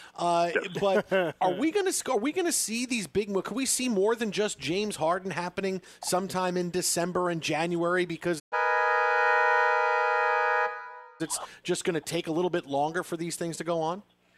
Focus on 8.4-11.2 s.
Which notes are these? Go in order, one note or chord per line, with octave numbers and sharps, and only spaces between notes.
A#4 B4 D#5 G#5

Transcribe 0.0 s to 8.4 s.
Uh, but are we going to are we going to see these big? Could we see more than just James Harden happening sometime in December and January because